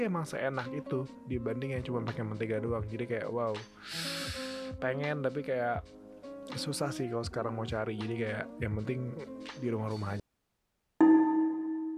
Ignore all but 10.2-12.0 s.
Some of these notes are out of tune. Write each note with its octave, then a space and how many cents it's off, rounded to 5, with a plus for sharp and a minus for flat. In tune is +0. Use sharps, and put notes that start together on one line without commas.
D#4 +40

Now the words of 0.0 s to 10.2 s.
emang seenak itu dibanding yang cuma pakai mentega doang. Jadi kayak wow pengen tapi kayak susah sih kalau sekarang mau cari. Jadi kayak yang penting di rumah-rumah